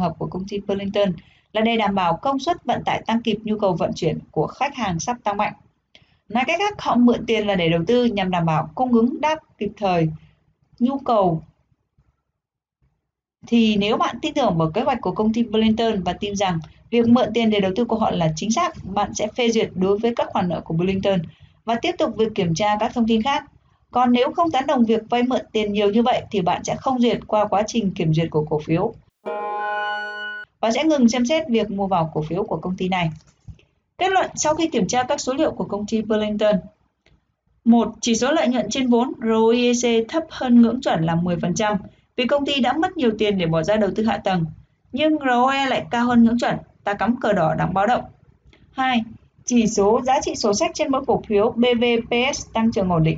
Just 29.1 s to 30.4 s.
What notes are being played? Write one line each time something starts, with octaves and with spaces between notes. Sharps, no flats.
G#3 A#4 D#5
F#6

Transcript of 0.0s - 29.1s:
hợp của công ty Burlington là để đảm bảo công suất vận tải tăng kịp nhu cầu vận chuyển của khách hàng sắp tăng mạnh. Nói cách khác, họ mượn tiền là để đầu tư nhằm đảm bảo cung ứng đáp kịp thời nhu cầu thì nếu bạn tin tưởng vào kế hoạch của công ty Burlington và tin rằng việc mượn tiền để đầu tư của họ là chính xác, bạn sẽ phê duyệt đối với các khoản nợ của Burlington và tiếp tục việc kiểm tra các thông tin khác. Còn nếu không tán đồng việc vay mượn tiền nhiều như vậy thì bạn sẽ không duyệt qua quá trình kiểm duyệt của cổ phiếu